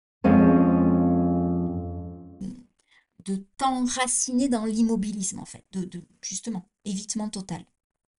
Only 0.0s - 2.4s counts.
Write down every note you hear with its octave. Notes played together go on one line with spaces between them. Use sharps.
F2 G#3 C#4 A5